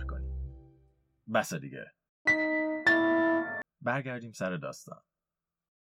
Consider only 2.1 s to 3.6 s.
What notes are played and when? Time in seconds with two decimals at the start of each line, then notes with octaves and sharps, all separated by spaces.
2.27 D#4 B6
2.87 E4 A6